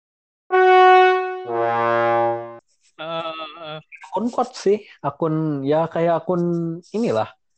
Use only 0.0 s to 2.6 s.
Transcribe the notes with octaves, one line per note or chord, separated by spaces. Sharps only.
F#4
A#2